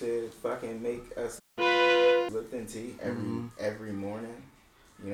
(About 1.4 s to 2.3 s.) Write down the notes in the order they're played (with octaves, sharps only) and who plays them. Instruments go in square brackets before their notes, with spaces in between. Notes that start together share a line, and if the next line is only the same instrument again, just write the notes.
[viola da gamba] F4 [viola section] B4